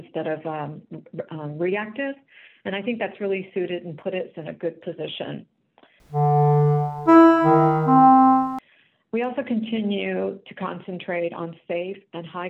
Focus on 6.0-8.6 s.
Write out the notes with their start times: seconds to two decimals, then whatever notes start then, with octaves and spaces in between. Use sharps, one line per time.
6.12 D3
7.08 E4
7.44 D#3
7.87 C4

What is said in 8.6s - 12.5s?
We also continue to concentrate on safe and high